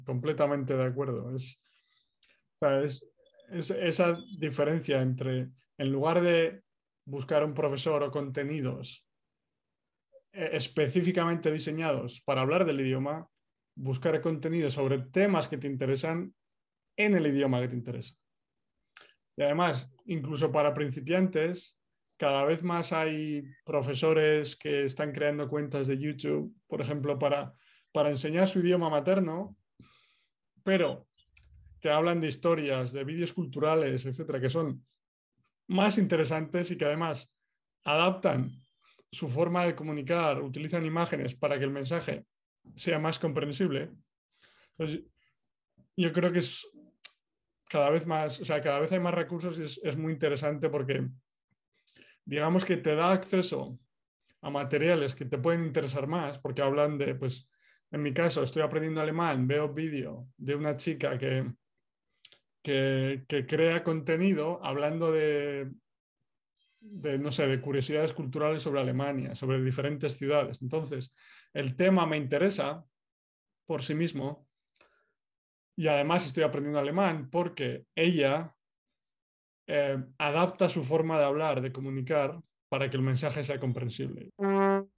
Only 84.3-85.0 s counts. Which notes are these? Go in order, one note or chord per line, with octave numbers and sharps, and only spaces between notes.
G3